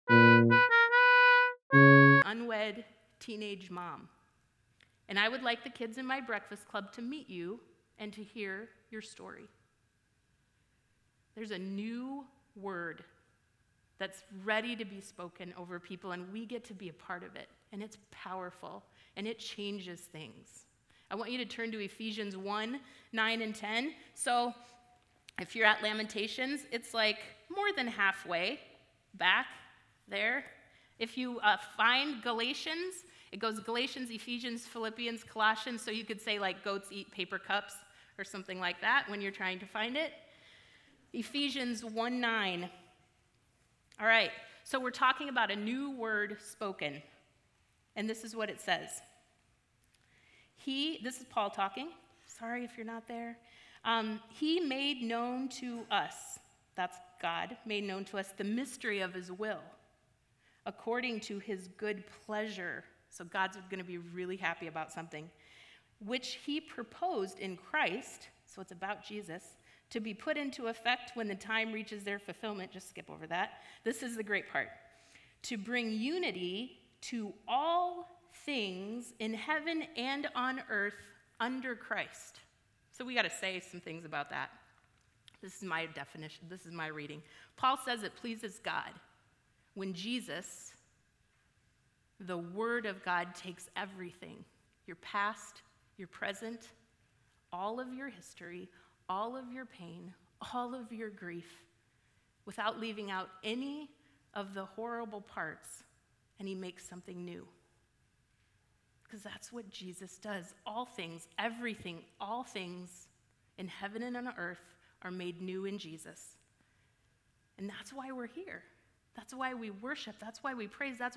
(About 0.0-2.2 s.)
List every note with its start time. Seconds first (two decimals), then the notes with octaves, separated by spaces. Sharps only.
0.09 A#2 B4
0.51 B4
0.71 A#4
0.91 B4
1.73 C#3 C#5